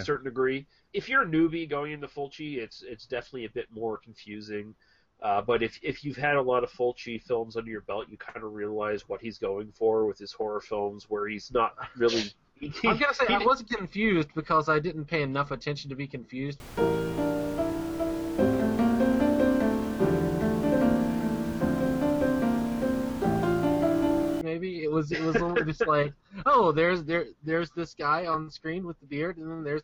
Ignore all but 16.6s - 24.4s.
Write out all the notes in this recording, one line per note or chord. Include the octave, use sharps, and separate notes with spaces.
A1 A2 E3 G3 A#4
D4
E4
E4
A1 A2 G3 C4
A3
A#3
C4
D4
C4
A3
E2 D3 F3 G3
A3
D4
C4
A#3
A3
D2 D3 F3 C4
C4
D4
C4
A#3
C4
A1 A2 E3 G3 G4
F4
D4
E4
D4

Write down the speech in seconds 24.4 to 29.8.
Maybe it was it was a little just like, oh, there's there there's this guy on the screen with the beard, and then there's